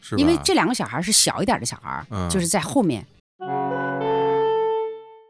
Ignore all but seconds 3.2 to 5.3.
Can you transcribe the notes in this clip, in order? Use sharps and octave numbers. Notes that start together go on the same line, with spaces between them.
C#3 F#3 F#4
B4
A4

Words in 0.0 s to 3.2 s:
是？因为这两个小孩是小一点的小孩，嗯就是在后面，